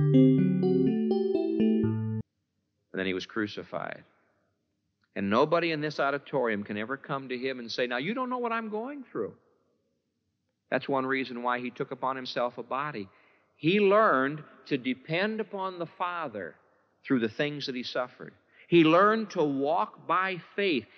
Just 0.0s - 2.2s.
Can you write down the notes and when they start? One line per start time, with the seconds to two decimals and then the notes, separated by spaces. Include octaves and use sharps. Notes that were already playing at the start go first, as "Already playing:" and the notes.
Already playing: D3 G4
0.14 C4
0.38 F#3
0.63 F#4
0.87 A3
1.11 G4
1.35 E4
1.60 A3
1.84 A2